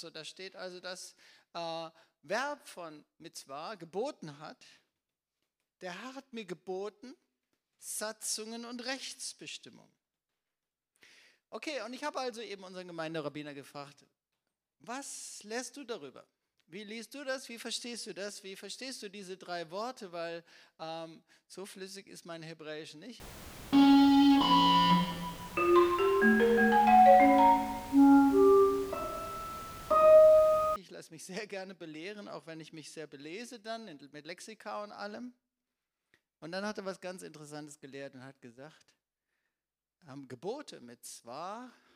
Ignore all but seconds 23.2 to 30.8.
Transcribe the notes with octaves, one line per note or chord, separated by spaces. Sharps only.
C#4
F3 B5
F4
C6
G4
A3
A#4
A3
G#5
F#5
C#5
C#4
A#5
C#4
G4
E5
D#5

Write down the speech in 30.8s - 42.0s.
Ich lasse mich sehr gerne belehren, auch wenn ich mich sehr belese dann mit Lexika und allem. Und dann hat er was ganz Interessantes gelehrt und hat gesagt, ähm, Gebote mit zwar